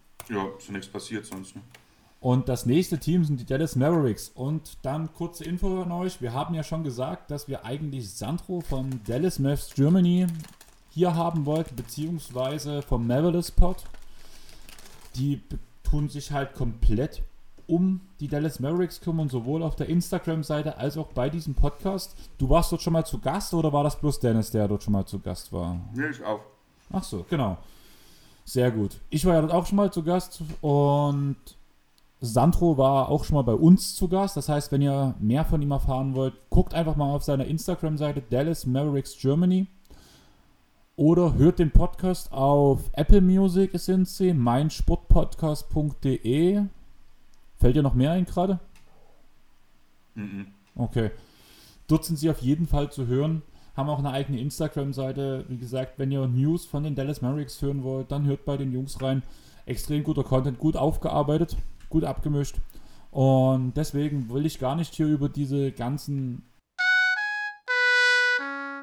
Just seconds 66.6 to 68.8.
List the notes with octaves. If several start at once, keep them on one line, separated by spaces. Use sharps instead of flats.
F#5
G#5
B4
C#4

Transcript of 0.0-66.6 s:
Ja, ist nichts passiert sonst. Ne? Und das nächste Team sind die Dallas Mavericks. Und dann kurze Info an euch. Wir haben ja schon gesagt, dass wir eigentlich Sandro von Dallas Mavs Germany hier haben wollten, beziehungsweise vom Marvelous Pod. Die tun sich halt komplett um die Dallas Mavericks kümmern, sowohl auf der Instagram-Seite als auch bei diesem Podcast. Du warst dort schon mal zu Gast oder war das bloß Dennis, der dort schon mal zu Gast war? Nee, ich auch. Ach so, genau. Sehr gut. Ich war ja dort auch schon mal zu Gast und Sandro war auch schon mal bei uns zu Gast. Das heißt, wenn ihr mehr von ihm erfahren wollt, guckt einfach mal auf seiner Instagram-Seite Dallas Mavericks Germany. Oder hört den Podcast auf Apple Music sind sie, meinsportpodcast.de Fällt dir noch mehr ein gerade? Mhm. Okay. Dort sind sie auf jeden Fall zu hören. Haben auch eine eigene Instagram-Seite. Wie gesagt, wenn ihr News von den Dallas Mavericks hören wollt, dann hört bei den Jungs rein. Extrem guter Content, gut aufgearbeitet, gut abgemischt. Und deswegen will ich gar nicht hier über diese ganzen